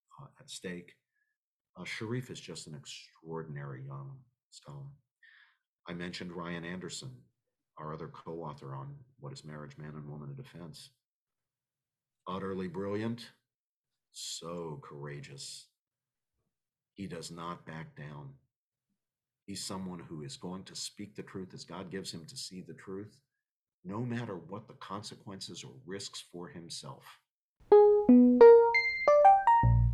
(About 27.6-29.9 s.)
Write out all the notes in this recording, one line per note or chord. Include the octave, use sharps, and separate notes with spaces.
G#4
B3
A#4
C7
D5
G5
A#5
A#1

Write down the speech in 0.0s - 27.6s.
uh, at stake. Uh, Sherif is just an extraordinary young scholar. I mentioned Ryan Anderson, our other co author on What is Marriage, Man and Woman in Defense. Utterly brilliant, so courageous. He does not back down. He's someone who is going to speak the truth as God gives him to see the truth, no matter what the consequences or risks for himself.